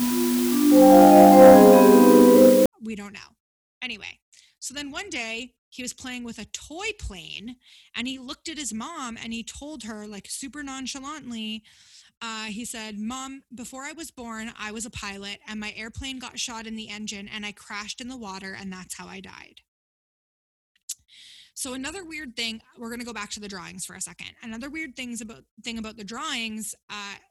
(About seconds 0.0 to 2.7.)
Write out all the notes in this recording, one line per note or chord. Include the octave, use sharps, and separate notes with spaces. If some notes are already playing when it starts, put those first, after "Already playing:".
Already playing: B3
F4
B3
D4
G3 C5 G#5
G5
F4 F5
D#5
G3 D#5
C4 C5
B3 G#4
G#4
B3 G4
D#4 B4
D#4 B4
G3 C5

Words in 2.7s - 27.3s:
We don't know. Anyway, so then one day he was playing with a toy plane and he looked at his mom and he told her, like super nonchalantly, uh, he said, Mom, before I was born, I was a pilot and my airplane got shot in the engine and I crashed in the water and that's how I died. So another weird thing, we're going to go back to the drawings for a second. Another weird things about thing about the drawings uh,